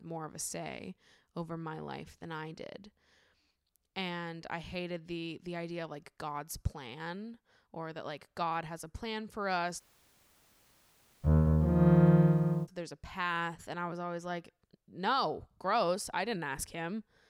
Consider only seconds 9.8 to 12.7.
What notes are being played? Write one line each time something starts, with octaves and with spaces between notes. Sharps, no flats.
D#2
D#3 F3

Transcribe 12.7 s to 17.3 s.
There's a path, and I was always like, no, gross. I didn't ask him.